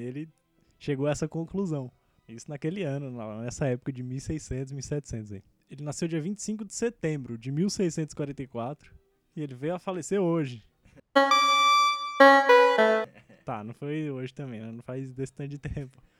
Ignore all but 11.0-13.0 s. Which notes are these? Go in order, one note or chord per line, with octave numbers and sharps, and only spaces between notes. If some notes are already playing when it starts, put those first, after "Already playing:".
C#4
D6
C#4
B4
A3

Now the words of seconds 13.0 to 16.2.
Tá, não foi hoje também, né? Não faz desse tanto de tempo.